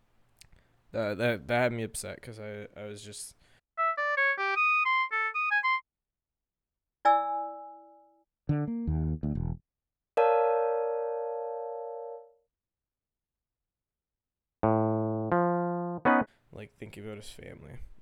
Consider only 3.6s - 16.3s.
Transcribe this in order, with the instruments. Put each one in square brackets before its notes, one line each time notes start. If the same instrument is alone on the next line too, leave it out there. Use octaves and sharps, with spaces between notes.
[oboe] E5
D5
C#5
G4
D#6
C6
A4
D#6
G#5
C6
[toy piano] E4 D5 G#5 E6
[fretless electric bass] D3
A#3
D#2
D2
E1
[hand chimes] A#4 C#5 D5 F5 A5
[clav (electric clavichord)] A2
F3
B3 C#4 D#4 B4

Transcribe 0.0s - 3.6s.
That that that had me upset because i i was just